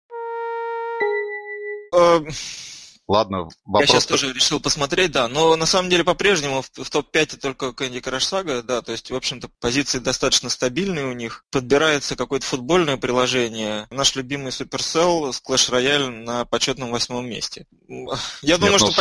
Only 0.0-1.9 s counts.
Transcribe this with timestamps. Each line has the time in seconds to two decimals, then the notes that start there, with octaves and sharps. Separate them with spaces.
0.13 A#4
1.00 G#4 B6